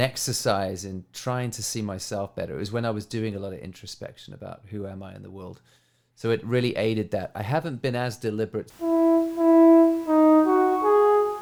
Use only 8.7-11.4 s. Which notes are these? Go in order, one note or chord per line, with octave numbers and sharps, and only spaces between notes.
E4
E4
D#4
F#4
G#4